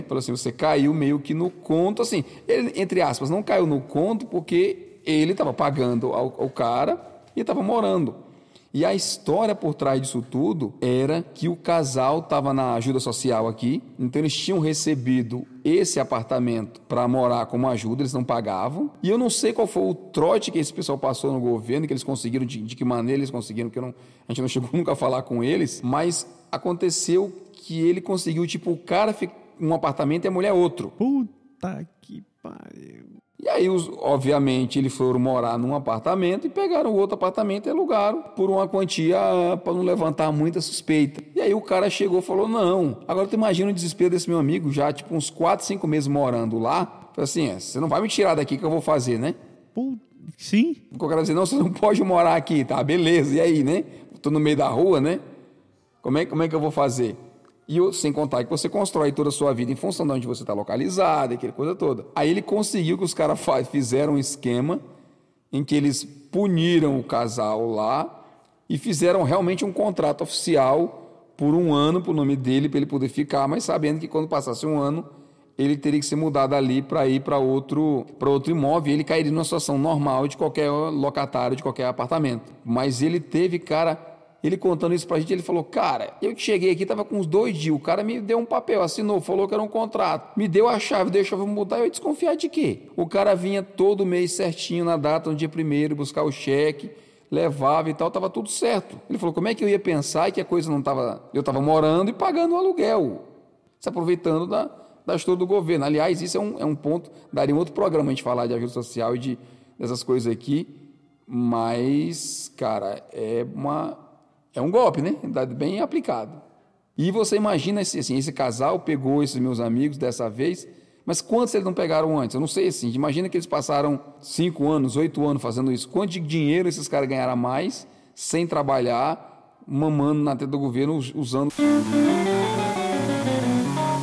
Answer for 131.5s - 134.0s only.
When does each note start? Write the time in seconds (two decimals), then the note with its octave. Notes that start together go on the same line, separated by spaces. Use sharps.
131.59 D4
131.64 A2
131.86 A2
131.92 D4
132.04 E4
132.08 G3 F4
132.26 G4
132.31 A#2
132.42 A4
132.54 G3 G#4
132.76 G3 F#4
132.92 C#4
132.98 A#2
133.09 C#4
133.20 A#2
133.26 C4
133.42 F#3 B3
133.65 C#3
133.77 D#4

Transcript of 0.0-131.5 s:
Falou assim: você caiu meio que no conto, assim, ele, entre aspas, não caiu no conto porque ele estava pagando ao, ao cara e estava morando. E a história por trás disso tudo era que o casal estava na ajuda social aqui, então eles tinham recebido esse apartamento para morar como ajuda, eles não pagavam. E eu não sei qual foi o trote que esse pessoal passou no governo, que eles conseguiram, de, de que maneira eles conseguiram, que não, a gente não chegou nunca a falar com eles, mas aconteceu que ele conseguiu, tipo, o cara um apartamento e a mulher outro. Puta que pariu. E aí, os- obviamente, eles foram morar num apartamento e pegaram o outro apartamento e alugaram por uma quantia para não levantar muita suspeita. E aí o cara chegou e falou: Não. Agora tu imagina o desespero desse meu amigo, já tipo uns 4, 5 meses morando lá. Falei assim: é, Você não vai me tirar daqui que eu vou fazer, né? Sim. O cara dizer: Não, você não pode morar aqui, tá? Beleza, e aí, né? Tô no meio da rua, né? Como é, como é que eu vou fazer? E sem contar que você constrói toda a sua vida em função de onde você está localizado, aquela coisa toda. Aí ele conseguiu que os caras fizeram um esquema em que eles puniram o casal lá e fizeram realmente um contrato oficial por um ano para o nome dele, para ele poder ficar, mas sabendo que quando passasse um ano, ele teria que ser mudado ali para ir para outro, outro imóvel ele cairia numa situação normal de qualquer locatário, de qualquer apartamento. Mas ele teve, cara, ele contando isso pra gente, ele falou: Cara, eu cheguei aqui, tava com uns dois dias. O cara me deu um papel, assinou, falou que era um contrato. Me deu a chave, deixou eu mudar. Eu ia desconfiar de quê? O cara vinha todo mês certinho na data, no dia primeiro, buscar o cheque, levava e tal, tava tudo certo. Ele falou: Como é que eu ia pensar que a coisa não tava. Eu tava morando e pagando o aluguel, se aproveitando da, da história do governo. Aliás, isso é um, é um ponto, daria um outro programa a gente falar de ajuda social e de, dessas coisas aqui. Mas, cara, é uma é um golpe, né? Bem aplicado. E você imagina esse, assim, esse casal pegou esses meus amigos dessa vez, mas quantos eles não pegaram antes? Eu não sei assim. Imagina que eles passaram cinco anos, oito anos fazendo isso. Quanto de dinheiro esses caras ganharam mais sem trabalhar, mamando na teta do governo, usando